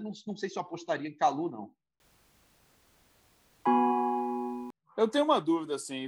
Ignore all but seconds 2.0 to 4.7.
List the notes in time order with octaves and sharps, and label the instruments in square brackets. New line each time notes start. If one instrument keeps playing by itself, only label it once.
[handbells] B3 F#4 G#5 B5